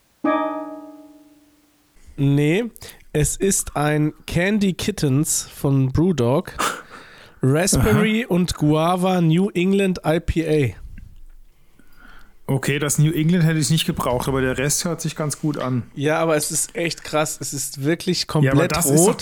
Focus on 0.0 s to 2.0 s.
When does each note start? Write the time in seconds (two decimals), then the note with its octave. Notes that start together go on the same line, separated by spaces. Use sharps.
0.24 D4 D#4 D#5 G#5 D6